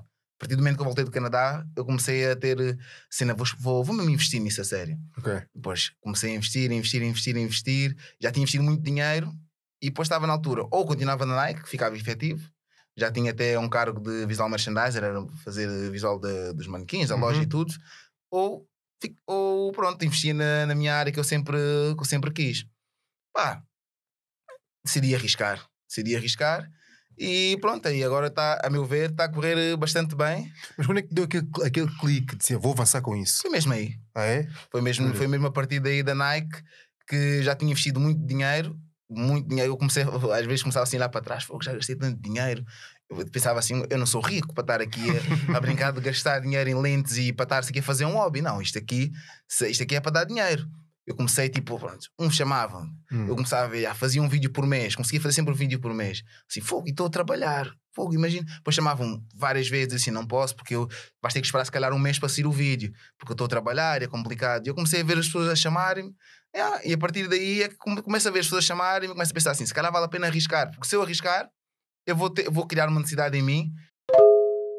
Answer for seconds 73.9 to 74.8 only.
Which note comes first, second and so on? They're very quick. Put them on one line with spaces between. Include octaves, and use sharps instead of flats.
C5 E5 G#4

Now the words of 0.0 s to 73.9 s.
A partir do momento que eu voltei do Canadá, eu comecei a ter cena, vou, vou, vou mesmo investir nisso a sério. Ok. Depois comecei a investir, investir, investir, investir. Já tinha investido muito dinheiro e depois estava na altura. Ou continuava na Nike, ficava efetivo. Já tinha até um cargo de visual merchandiser, era fazer visual de- dos manequins, da loja Uhum. e tudo. Ou, ou pronto, investia na, na minha área que eu sempre, que eu sempre quis. Pá, decidi arriscar. Decidi arriscar. E pronto, aí agora está, a meu ver, está a correr bastante bem. Mas quando é que deu aquele, aquele clique de dizer, vou avançar com isso? Foi mesmo aí. Ah, é? Foi mesmo, Olha. foi mesmo a partir daí da Nike que já tinha investido muito dinheiro. Muito dinheiro. Eu comecei, às vezes começava assim lá para trás, "Fogo, já gastei tanto dinheiro. Eu pensava assim, eu não sou rico para estar aqui a, a brincar de gastar dinheiro em lentes e para estar aqui a fazer um hobby. Não, isto aqui, isto aqui é para dar dinheiro. Eu comecei tipo, pronto, um chamava Hum. eu começava a ver, ah, fazia um vídeo por mês, conseguia fazer sempre um vídeo por mês. Assim, fogo, e estou a trabalhar. Fogo, imagina. Depois chamavam várias vezes assim, não posso, porque eu vais ter que esperar se calhar um mês para sair o vídeo, porque eu estou a trabalhar, é complicado. E eu comecei a ver as pessoas a chamarem-me, ah, e a partir daí é que come- começo a ver as pessoas a chamarem-me começo a pensar assim: se calhar vale a pena arriscar, porque se eu arriscar, eu vou, ter, vou criar uma necessidade em mim.